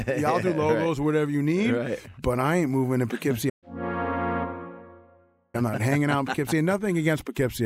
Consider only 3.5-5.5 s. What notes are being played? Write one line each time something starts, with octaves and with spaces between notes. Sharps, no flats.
F2 F3 A#3 C#4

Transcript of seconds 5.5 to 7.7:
I'm not hanging out in Poughkeepsie. And nothing against Poughkeepsie.